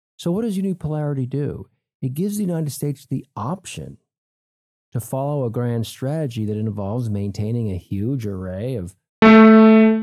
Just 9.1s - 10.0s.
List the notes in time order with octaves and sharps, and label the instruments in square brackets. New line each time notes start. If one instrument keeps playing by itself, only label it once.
[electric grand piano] A3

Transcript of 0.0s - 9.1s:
So, what does unipolarity do? It gives the United States the option to follow a grand strategy that involves maintaining a huge array of